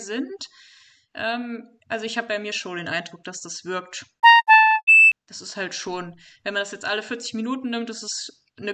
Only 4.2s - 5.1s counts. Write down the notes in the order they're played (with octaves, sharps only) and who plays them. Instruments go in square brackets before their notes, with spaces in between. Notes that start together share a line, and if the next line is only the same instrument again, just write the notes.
[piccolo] A#5
A5
E7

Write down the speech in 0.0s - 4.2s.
sind. Ähm, also ich habe bei mir schon den Eindruck, dass das wirkt.